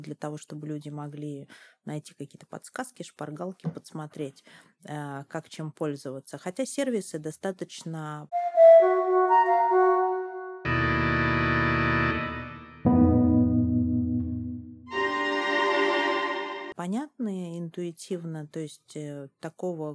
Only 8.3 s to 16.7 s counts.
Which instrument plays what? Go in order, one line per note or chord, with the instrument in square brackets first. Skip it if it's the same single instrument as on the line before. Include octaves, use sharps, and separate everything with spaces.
[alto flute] F5
E5
F#4
F#4
A#5
F5
F#4
[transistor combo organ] D#2 B2 E4 A4 D5 D#5
[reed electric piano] F2 A2 B3 D#4
[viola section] D4 F4 G4 A#5 C6